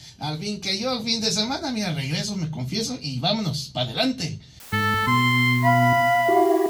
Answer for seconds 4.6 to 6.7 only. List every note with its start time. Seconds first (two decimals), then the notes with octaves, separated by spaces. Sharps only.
4.72 G#2 A4
5.07 B2 C6
5.64 F5 B5
6.28 E4 F#4 G4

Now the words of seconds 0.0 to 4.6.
Al fin que yo fin de semana, mira, regreso, me confieso y vámonos, para adelante.